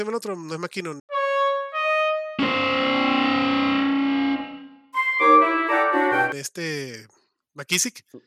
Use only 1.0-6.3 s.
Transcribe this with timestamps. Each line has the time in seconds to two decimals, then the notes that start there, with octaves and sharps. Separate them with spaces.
1.11 C#5
1.74 D#5
2.39 C#4 C5
4.95 C6
5.20 D#2 D#4 C#5 D6
5.41 E4
5.69 A4 D5 F#5 G5 A#5 D6
5.92 C#4 D4 E4 F#4
6.12 G2 B2 C4 G5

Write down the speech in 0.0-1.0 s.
se llama el otro? No es McKinnon,